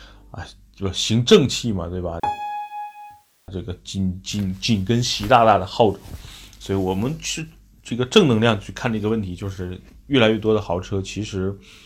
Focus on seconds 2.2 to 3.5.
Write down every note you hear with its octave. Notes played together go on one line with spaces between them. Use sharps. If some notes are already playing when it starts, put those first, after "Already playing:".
G#5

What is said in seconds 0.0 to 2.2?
啊。就行正气嘛，对吧？